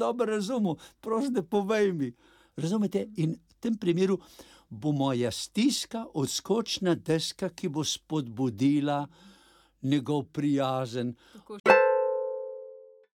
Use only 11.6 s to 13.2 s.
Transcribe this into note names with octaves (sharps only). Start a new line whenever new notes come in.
A4 B4 C5 A5